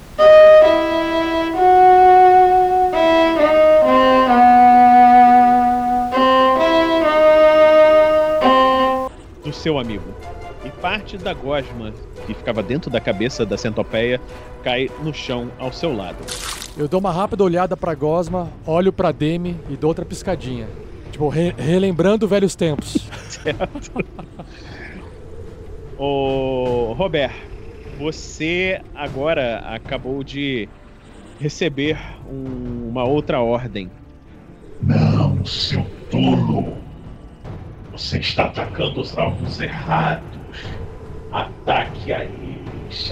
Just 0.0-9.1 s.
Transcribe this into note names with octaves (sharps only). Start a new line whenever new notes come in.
D#5
E4
F#4
E4
D#4
C4
B3
C4
E4
D#4
C4